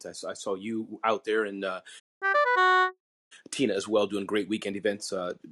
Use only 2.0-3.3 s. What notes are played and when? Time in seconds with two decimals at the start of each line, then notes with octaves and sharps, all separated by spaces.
2.23 G4
2.34 D5
2.46 B4
2.57 F#4